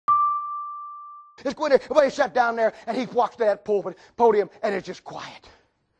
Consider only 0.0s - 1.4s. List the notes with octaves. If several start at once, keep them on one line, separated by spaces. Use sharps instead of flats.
D6